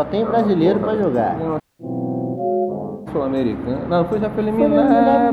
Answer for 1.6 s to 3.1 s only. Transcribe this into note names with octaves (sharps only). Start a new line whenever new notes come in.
G#2 B2 E3 F#3 C4 F4
G#3 F#4 C#5 F5
G1 F2 G#2